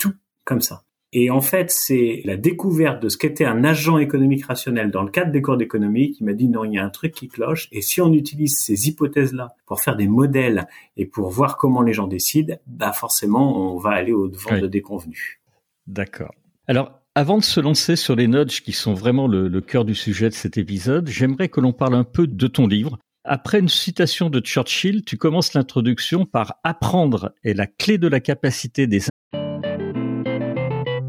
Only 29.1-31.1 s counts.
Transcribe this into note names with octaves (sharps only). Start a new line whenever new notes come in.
F#2 D3 A3 D5
F#2 D3 A3 D5
G4
B2 A3 C4 E4
B2 A3 C4 E4 C5
D5
E2 C3 C5
A4
C3 B4